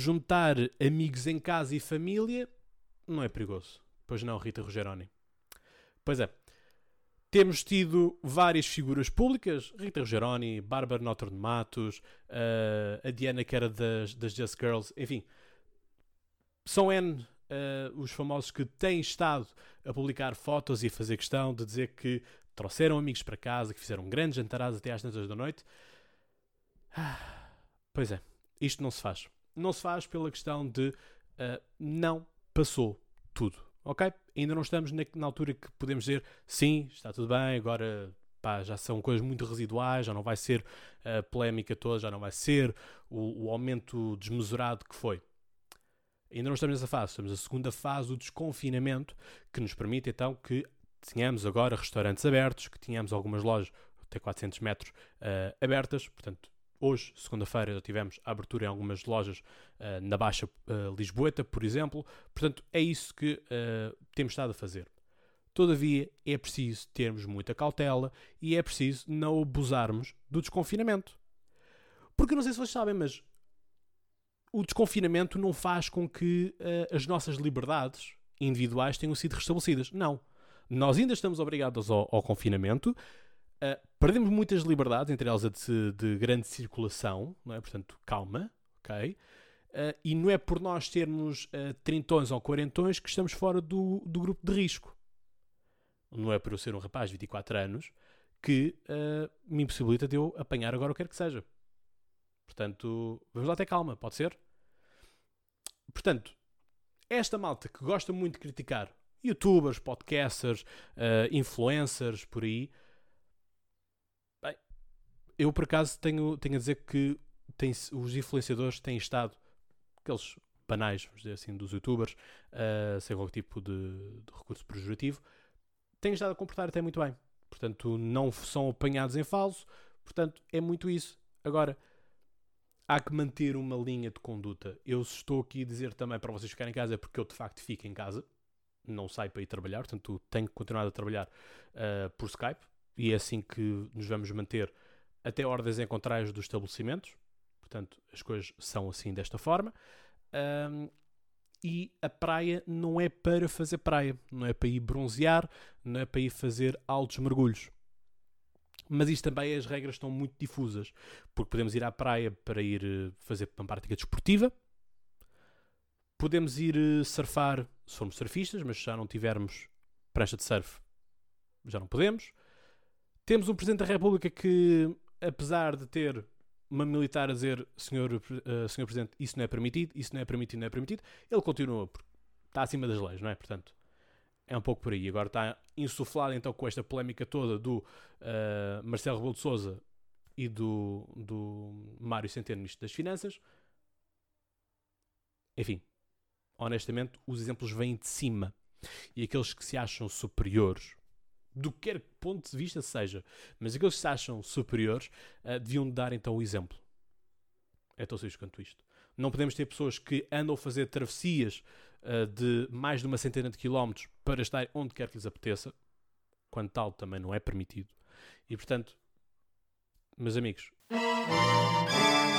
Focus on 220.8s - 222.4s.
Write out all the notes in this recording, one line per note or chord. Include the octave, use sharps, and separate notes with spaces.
A#3 E5 B5
A#1 E3 D5 A#5 C6
D3 G#3 E5 A5 D6 G#6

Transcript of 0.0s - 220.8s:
juntar amigos em casa e família não é perigoso. Pois não, Rita Rogeroni. Pois é. Temos tido várias figuras públicas, Rita Rogeroni, Bárbara Notre de Matos, uh, a Diana que era das, das Just Girls, enfim. São N uh, os famosos que têm estado a publicar fotos e a fazer questão de dizer que trouxeram amigos para casa, que fizeram grandes jantaradas até às tantas da noite. Ah, pois é, isto não se faz. Não se faz pela questão de uh, não passou tudo, ok? Ainda não estamos na, na, altura que podemos dizer sim, está tudo bem, agora pá, já são coisas muito residuais, já não vai ser a polémica toda, já não vai ser o, o aumento desmesurado que foi. Ainda não estamos nessa fase, estamos na segunda fase do desconfinamento, que nos permite então que tenhamos agora restaurantes abertos, que tenhamos algumas lojas até 400 metros uh, abertas, portanto, hoje, segunda-feira, já tivemos a abertura em algumas lojas uh, na Baixa uh, Lisboeta, por exemplo, portanto, é isso que temos estado a fazer. Todavia, é preciso termos muita cautela e é preciso não abusarmos do desconfinamento. Porque não sei se vocês sabem, mas o desconfinamento não faz com que as nossas liberdades individuais tenham sido restabelecidas. Não. Nós ainda estamos obrigados ao, ao confinamento, Uh, perdemos muitas liberdades, entre elas a de, de, grande circulação, não é? portanto, calma, ok? Uh, e não é por nós termos uh, trintões ou quarentões que estamos fora do, do grupo de risco. Não é por eu ser um rapaz de 24 anos que uh, me impossibilita de eu apanhar agora o que quer que seja. Portanto, vamos lá ter calma, pode ser? Portanto, esta malta que gosta muito de criticar youtubers, podcasters, influencers, por aí, eu por acaso tenho, tenho a dizer que tem, os influenciadores têm estado, aqueles banais, vamos dizer assim, dos youtubers, uh, sem qualquer tipo de, de recurso pejorativo, têm estado a comportar até muito bem. Portanto, não são apanhados em falso. Portanto, é muito isso. Agora, há que manter uma linha de conduta. Eu estou aqui a dizer também para vocês ficarem em casa, porque eu de facto fico em casa, não saio para ir trabalhar, portanto, tenho que continuar a trabalhar uh, por Skype e é assim que nos vamos manter até ordens em contrários dos estabelecimentos. Portanto, as coisas são assim desta forma. Um, e a praia não é para fazer praia, não é para ir bronzear, não é para ir fazer altos mergulhos. Mas isto também as regras estão muito difusas, porque podemos ir à praia para ir eh, fazer uma prática desportiva, podemos ir eh, surfar se formos surfistas, mas já não tivermos prancha de surf, já não podemos. Temos um Presidente da República que apesar de ter uma militar a dizer, senhor, uh, senhor Presidente, isso não é permitido, isso não é permitido, não é permitido, ele continua, porque está acima das leis, não é? Portanto, é um pouco por aí. Agora está insuflado então com esta polémica toda do uh, Marcelo Rebelo de Souza e do, do Mário Centeno, Ministro das Finanças. Enfim, honestamente, os exemplos vêm de cima. E aqueles que se acham superiores do que quer ponto de vista seja, mas aqueles que se acham superiores uh, deviam dar então o exemplo. É tão simples quanto isto. Não podemos ter pessoas que andam a fazer travessias uh, de mais de uma centena de quilómetros para estar onde quer que lhes apeteça, quando tal também não é permitido. E portanto, meus amigos,